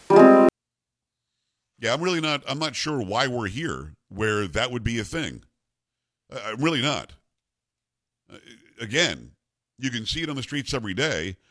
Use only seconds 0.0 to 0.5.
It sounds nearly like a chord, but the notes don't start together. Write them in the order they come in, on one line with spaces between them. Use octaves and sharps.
G3 F4 G#3 C4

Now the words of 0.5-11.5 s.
Yeah, I'm really not. I'm not sure why we're here where that would be a thing. Uh, I'm really not. Uh, again, you can see it on the streets every day.